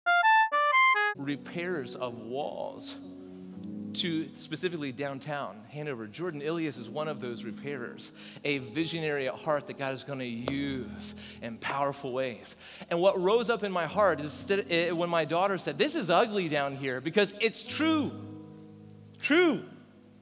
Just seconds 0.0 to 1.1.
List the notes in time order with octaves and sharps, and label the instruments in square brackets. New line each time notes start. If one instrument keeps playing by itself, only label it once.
[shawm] F5
A5
D5
C6
G#4